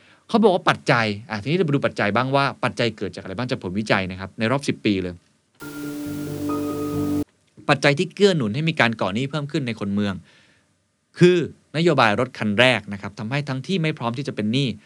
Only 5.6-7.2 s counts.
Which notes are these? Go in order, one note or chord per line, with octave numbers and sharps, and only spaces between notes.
D3 F6
D3
G1
D3
D3 D#6
D3
G1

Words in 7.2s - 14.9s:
ปัจจัยที่เกื้อหนุนให้มีการก่อหนี้เพิ่มขึ้นในคนเมืองคือนโยบายรถคันแรกนะครับทำให้ทั้งที่ไม่พร้อมที่จะเป็นหนี้